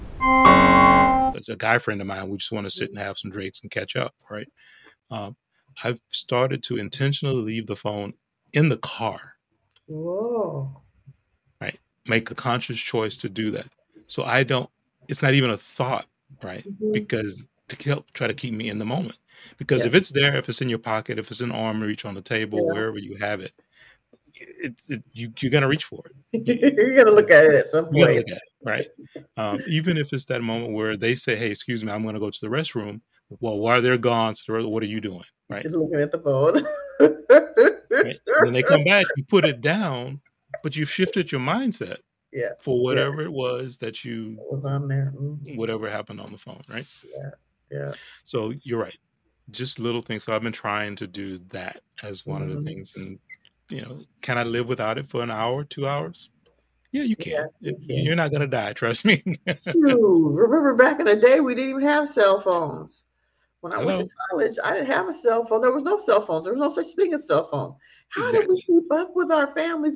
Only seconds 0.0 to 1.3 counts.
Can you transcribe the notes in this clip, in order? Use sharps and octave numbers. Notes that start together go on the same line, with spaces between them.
C4 C6
F#1 C#6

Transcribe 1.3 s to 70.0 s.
a guy friend of mine. We just want to sit and have some drinks and catch up, right? Um, I've started to intentionally leave the phone in the car. Whoa. Right, make a conscious choice to do that. So I don't. It's not even a thought, right? Mhm. Because to help try to keep me in the moment. Because Yeah. if it's there, if it's in your pocket, if it's in arm reach on the table, Yeah. wherever you have it, it's it, you you're gonna reach for it. You're gonna look at it at some point. at it, right? Um, even if it's that moment where they say, "Hey, excuse me, I'm going to go to the restroom." Well, while they're gone, re- what are you doing, right? Just looking at the phone. right? Then they come back, you put it down, but you've shifted your mindset Yeah. for whatever it was that you, It was on there. Mhm. whatever happened on the phone, right? Yeah. Yeah. So you're right. Just little things. So I've been trying to do that as one of Mhm. the things, and you know, can I live without it for an hour, two hours? Yeah, you can. Yeah, you can. You're not gonna die. Trust me. Shoot, remember back in the day, we didn't even have cell phones. When I went to college, I didn't have a cell phone. There was no cell phones. There was no such thing as cell phones. How did we keep up with our families?